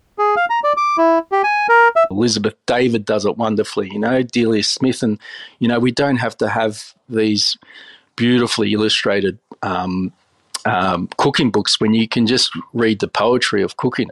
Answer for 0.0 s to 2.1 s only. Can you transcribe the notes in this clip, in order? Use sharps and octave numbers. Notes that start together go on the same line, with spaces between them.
G#4
F5
A#5
D5
D6
E4
G4
G#5
A#4
E5